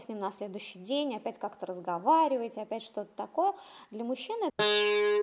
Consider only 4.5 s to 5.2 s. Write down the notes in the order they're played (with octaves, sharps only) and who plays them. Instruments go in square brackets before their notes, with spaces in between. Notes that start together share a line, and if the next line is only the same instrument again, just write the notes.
[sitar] G#3